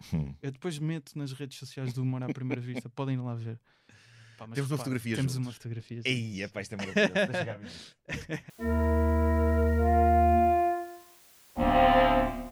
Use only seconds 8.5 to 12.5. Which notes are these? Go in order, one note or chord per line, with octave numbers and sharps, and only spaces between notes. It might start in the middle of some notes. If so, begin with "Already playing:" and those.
D#2 E4 A#4
F4
D1 D2 F3 B3 C4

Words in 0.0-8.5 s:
Hum. Eu depois meto nas redes sociais do Humor à primeira vista, podem ir lá ver. Pá, Temos uma fotografia Temos juntos. uma fotografia. Ei, epá, isto é maravilhoso.